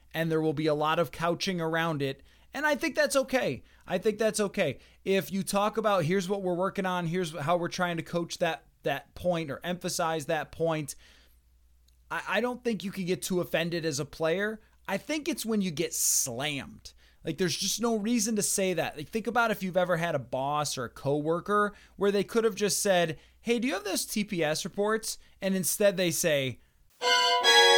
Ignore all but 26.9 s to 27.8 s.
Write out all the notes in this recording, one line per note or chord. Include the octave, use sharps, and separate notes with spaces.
B4 F5 B5 F#6 G6
F#4 A#4 C#5 G#5 G#6 B6